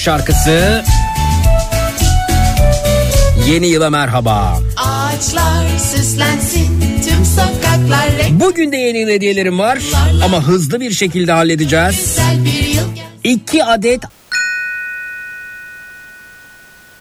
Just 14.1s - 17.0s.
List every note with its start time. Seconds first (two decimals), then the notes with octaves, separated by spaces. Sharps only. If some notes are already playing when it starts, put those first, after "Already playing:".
14.32 F#6 A#6 D#7